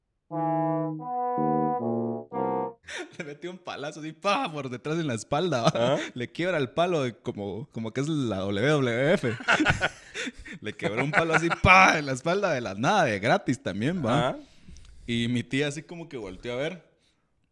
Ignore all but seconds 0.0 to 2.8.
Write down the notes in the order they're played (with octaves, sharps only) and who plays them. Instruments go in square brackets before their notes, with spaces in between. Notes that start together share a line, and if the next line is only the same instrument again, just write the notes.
[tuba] D#3 [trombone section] E3
[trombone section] B3
[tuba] D#2
[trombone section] D2 [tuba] A#2
[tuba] C2 [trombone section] F3 A#3 B3